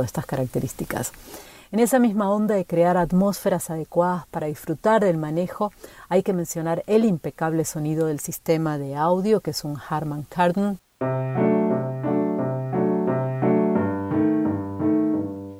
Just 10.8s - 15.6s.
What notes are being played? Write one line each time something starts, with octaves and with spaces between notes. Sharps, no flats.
C3
F#3 A3 D4
C3
F#3 A3 D4
C3
F#3 A3 D4
C3
F#3 A3 D4
G2
D#3 A3
G2
D#3 A3
G2